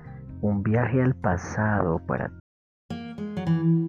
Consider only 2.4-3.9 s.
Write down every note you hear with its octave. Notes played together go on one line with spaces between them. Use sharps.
A#3
G#3
F#3
E3